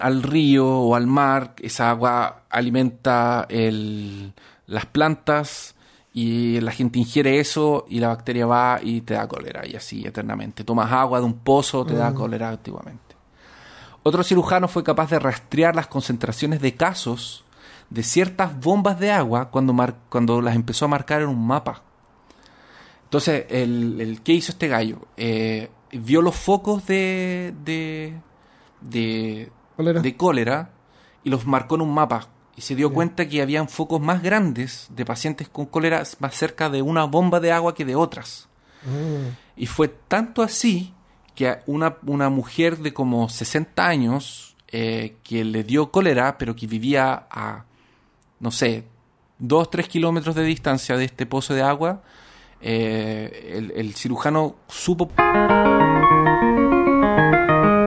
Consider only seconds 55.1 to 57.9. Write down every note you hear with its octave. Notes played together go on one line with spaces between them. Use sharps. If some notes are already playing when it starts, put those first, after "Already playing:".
F4 G#4
G#3
G#3 A#4
C#4 A#4
D#3 A#5
F4
C#6
D#3
F4 A#5
A#3
C#4
F4
C#4
G#3
D#3 G#5
F4 F5
D#3 D#5
G#3